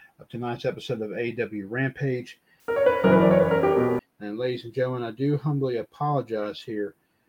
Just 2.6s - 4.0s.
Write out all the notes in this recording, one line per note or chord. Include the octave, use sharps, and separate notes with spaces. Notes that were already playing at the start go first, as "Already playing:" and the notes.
A#4
C#5
B4
F#1 F#2 E3 A#4
B4
D5
C#5
B4
A#4
G4
B2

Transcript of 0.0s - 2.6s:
of tonight's episode of AW Rampage.